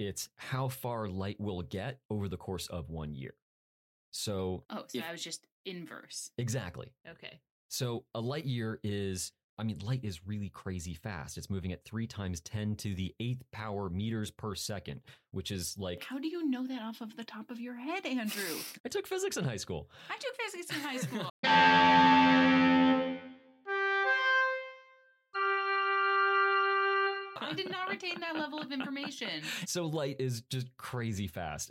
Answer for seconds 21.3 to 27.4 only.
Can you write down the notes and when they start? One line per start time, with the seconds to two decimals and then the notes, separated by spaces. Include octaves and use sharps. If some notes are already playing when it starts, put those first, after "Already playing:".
21.44 C4 A4
23.68 G4
24.05 C5
25.34 G4 F6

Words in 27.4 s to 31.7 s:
I did not retain that level of information. So light is just crazy fast.